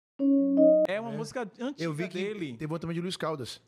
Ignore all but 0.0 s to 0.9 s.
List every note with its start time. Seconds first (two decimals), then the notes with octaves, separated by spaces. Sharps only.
0.19 C#4 D#4 C#5
0.38 F#3
0.57 F#3 D#4 D#5